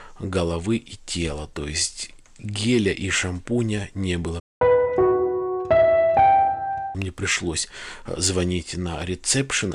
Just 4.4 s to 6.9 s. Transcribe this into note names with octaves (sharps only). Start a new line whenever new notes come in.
B4
F#4
E5
G5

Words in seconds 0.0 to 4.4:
головы и тела. То есть геля и шампуня не было.